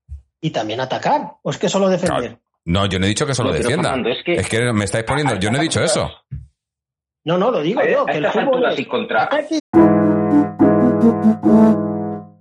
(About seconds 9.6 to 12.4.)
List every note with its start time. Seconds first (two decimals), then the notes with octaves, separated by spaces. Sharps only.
9.73 G#2 E3 G#3 E4
10.02 D#4
10.31 D4
10.59 G#2 E3 G#3 C#4
10.80 B3
11.01 A#3
11.23 A3
11.43 G#2 E3 G#3 A3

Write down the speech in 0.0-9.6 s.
Y también atacar. ¿O es que solo defender? Claro. No, yo no he dicho que solo No, defienda. Fernando, es Es que- me estáis poniendo, yo no he dicho eso. No, no, lo digo A- yo, a que el fútbol es y contra- ataque y